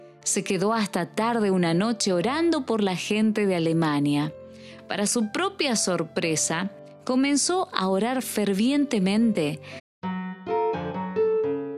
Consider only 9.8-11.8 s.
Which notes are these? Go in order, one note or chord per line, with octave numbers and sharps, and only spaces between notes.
F#3
F4 A4 A#4
F2 D3 F3 G#5
F#3
A4
C#3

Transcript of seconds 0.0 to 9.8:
se quedó hasta tarde una noche orando por la gente de Alemania. Para su propia sorpresa, comenzó a orar fervientemente,